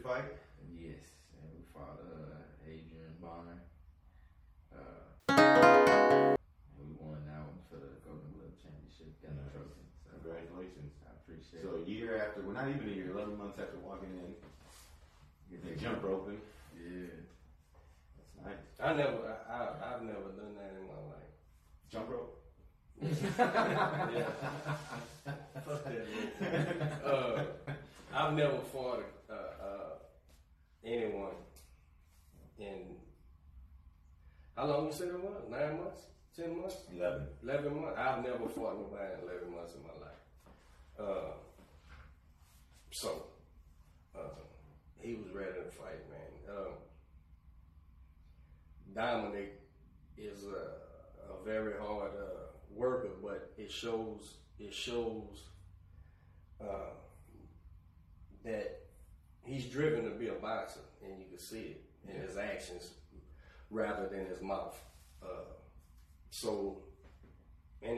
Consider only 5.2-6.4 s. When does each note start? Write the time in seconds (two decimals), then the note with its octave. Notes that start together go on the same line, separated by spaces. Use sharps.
5.29 C#4
5.37 C#3 D#4
5.55 B3
5.62 F4
5.74 C#3
5.87 F#4
5.92 G#3
6.10 C#3